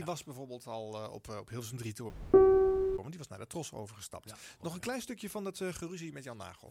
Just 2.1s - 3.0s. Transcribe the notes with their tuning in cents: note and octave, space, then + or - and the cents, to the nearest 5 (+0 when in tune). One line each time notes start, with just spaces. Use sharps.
G4 -45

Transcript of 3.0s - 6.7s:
Want die was naar de Tros overgestapt. nog een klein stukje van het eh, geruzie met Jan Nagel.